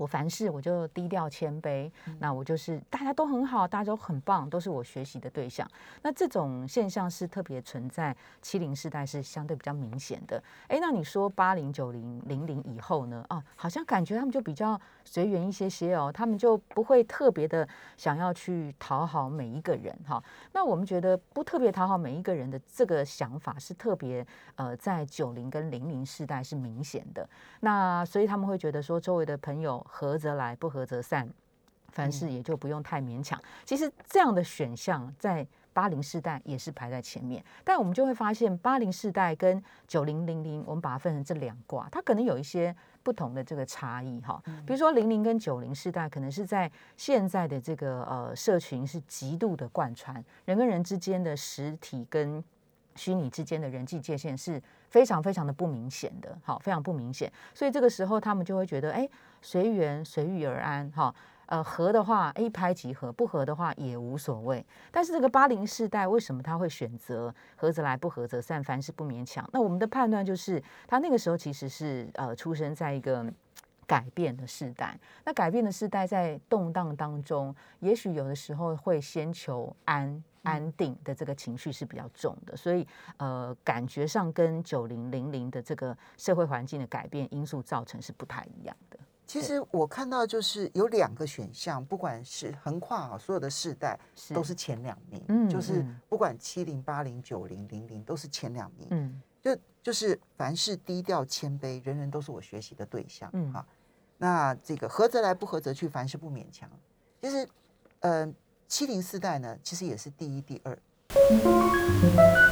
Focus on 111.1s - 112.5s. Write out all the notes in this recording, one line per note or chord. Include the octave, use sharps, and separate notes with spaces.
C#5
A3
F4
C#6
G#6
G2
F3
E5
F#6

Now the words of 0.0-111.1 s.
我凡事我就低调谦卑，那我就是大家都很好，大家都很棒，都是我学习的对象。那这种现象是特别存在七零世代，是相对比较明显的。哎，那你说八零、九零、零零以后呢？啊，好像感觉他们就比较随缘一些些哦，他们就不会特别的想要去讨好每一个人哈。那我们觉得不特别讨好每一个人的这个想法是特别呃，在九零跟零零世代是明显的。那所以他们会觉得说，周围的朋友合则来，不合则散。凡事也就不用太勉强。其实这样的选项在八零世代也是排在前面，但我们就会发现八零世代跟九零零零，我们把它分成这两卦，它可能有一些不同的这个差异哈。比如说零零跟九零世代，可能是在现在的这个呃社群是极度的贯穿，人跟人之间的实体跟虚拟之间的人际界限是非常非常的不明显的，好，非常不明显。所以这个时候他们就会觉得，哎，随缘随遇而安，哈。呃，合的话一拍即合，不合的话也无所谓。但是这个八零世代为什么他会选择合则来，不合则散，凡事不勉强？那我们的判断就是，他那个时候其实是呃出生在一个。改变的世代，那改变的世代在动荡当中，也许有的时候会先求安。安定的这个情绪是比较重的，所以呃，感觉上跟九零零零的这个社会环境的改变因素造成是不太一样的。其实我看到就是有两个选项，不管是横跨啊所有的世代，是。都是前两名，嗯就是嗯。不管七零、八零、九零、零零都是前两名，嗯。就就是凡事低调谦卑，人人都是我学习的对象，嗯。啊，那这个合则来，不合则去，凡事不勉强。其实，呃，七零四代呢，其实也是第一、第二，